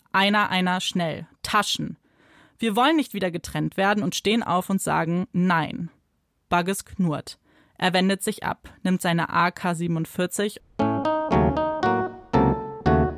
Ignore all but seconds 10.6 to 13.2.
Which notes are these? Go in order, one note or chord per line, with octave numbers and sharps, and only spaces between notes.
A2 A3 C#4
D#4
D#2 C#3 F#3 A3 C#4
D#4
A2 F#3 A#3 F#4
C#2 C3 F#3 A#3 A4
D#2 C#3 A3 F#4